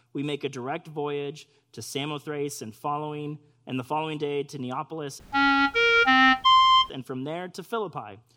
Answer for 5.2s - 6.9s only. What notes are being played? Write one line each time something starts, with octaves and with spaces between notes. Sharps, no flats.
C#4
A#4
C4
C6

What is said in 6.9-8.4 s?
and from there to Philippi,